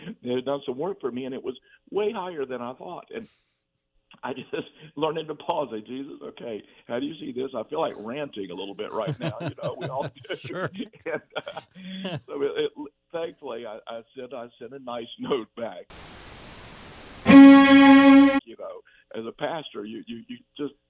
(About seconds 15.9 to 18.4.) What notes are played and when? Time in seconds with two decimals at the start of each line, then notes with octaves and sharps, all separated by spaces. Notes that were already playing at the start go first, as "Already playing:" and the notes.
17.27 C#4